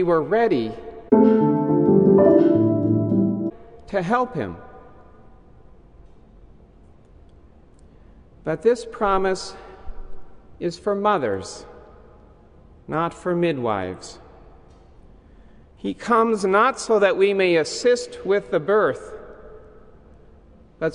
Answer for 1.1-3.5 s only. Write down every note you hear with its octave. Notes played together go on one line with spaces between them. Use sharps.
A3 C4 A4
D3
D3 F4
G3 G4
F3
G3 G4
D5
D4 E4 E5
A2
A2
G3